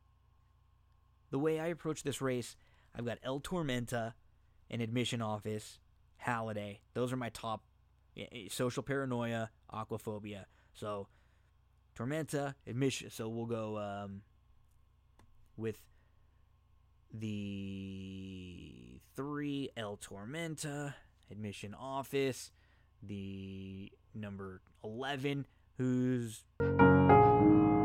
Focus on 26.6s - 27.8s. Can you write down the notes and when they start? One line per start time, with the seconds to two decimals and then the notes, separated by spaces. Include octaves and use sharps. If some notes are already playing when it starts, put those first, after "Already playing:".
Already playing: F#1 A#4
26.79 F#2 C#3 A#4
27.09 A#1 G#4
27.39 G#2 D#3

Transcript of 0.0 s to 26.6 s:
The way I approach this race, I've got El Tormenta, an admission office, Halladay. Those are my top eh, eh, social paranoia, aquaphobia. So Tormenta, admission. So we'll go um, with the three El Tormenta, admission office, the number 11, who's